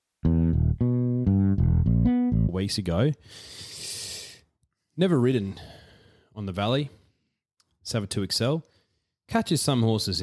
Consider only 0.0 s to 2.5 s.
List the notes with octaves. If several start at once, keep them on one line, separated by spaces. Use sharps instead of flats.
E2
D#1
B2
G2
E1
A#1
B3
A1